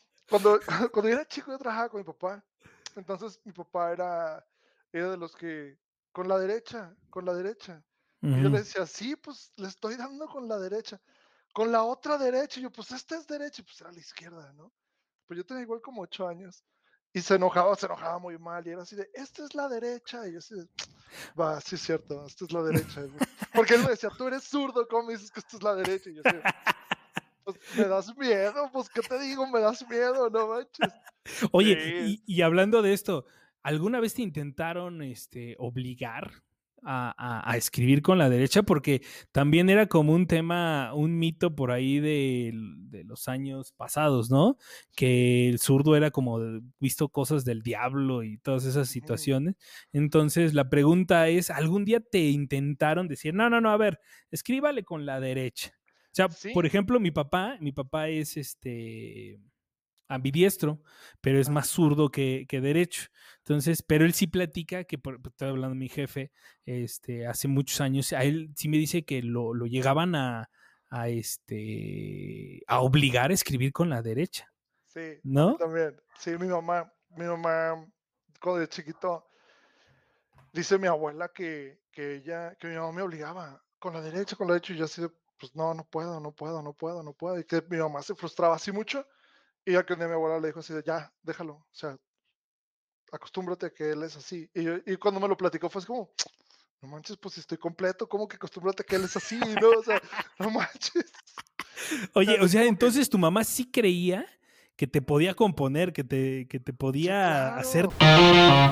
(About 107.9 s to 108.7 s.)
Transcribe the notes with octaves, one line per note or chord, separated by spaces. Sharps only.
D#3
F3
F3
C#3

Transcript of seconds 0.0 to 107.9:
Cuando, cuando yo era chico, yo trabajaba con mi papá. Entonces, mi papá era, era de los que, con la derecha, con la derecha. Y yo le decía, sí, pues le estoy dando con la derecha. Con la otra derecha. Y yo, pues esta es derecha. Y pues era la izquierda, ¿no? Pues yo tenía igual como ocho años. Y se enojaba, se enojaba muy mal. Y era así de, esta es la derecha. Y yo así de, va, sí es cierto, esta es la derecha. Porque él me decía, tú eres zurdo, ¿cómo me dices que esta es la derecha? Y yo así, pues me das miedo, pues ¿qué te digo? Me das miedo, no manches. Oye, Sí. y, y hablando de esto, ¿alguna vez te intentaron este, obligar a, a- a escribir con la derecha? Porque también era como un tema, un mito por ahí de, de los años pasados, ¿no? Que el zurdo era como visto cosas del diablo y todas esas situaciones. Entonces, la pregunta es, ¿algún día te intentaron decir, no, no, no, a ver, escríbale con la derecha? O sea, Sí. por ejemplo, mi papá, mi papá es este ambidiestro, pero es más zurdo que, que derecho. Entonces, pero él sí platica que, por, estoy hablando de mi jefe, este, hace muchos años, a él sí me dice que lo, lo llegaban a, a, este, a obligar a escribir con la derecha, Sí, ¿no? también. Sí, mi mamá, mi mamá, cuando de chiquito, dice mi abuela que, que ella, que mi mamá me obligaba con la derecha, con la derecha, y yo así pues no, no puedo, no puedo, no puedo, no puedo. Y que mi mamá se frustraba así mucho, y ya que un día mi abuela le dijo así de, ya, déjalo, o sea, acostúmbrate a que él es así. Y, yo- y cuando me lo platicó fue así como, no manches, pues si estoy completo, ¿cómo que acostúmbrate a que él es así? No, o sea, no manches. Oye, o sea, entonces tu mamá sí creía que te podía componer, que te, que te podía hacer claro.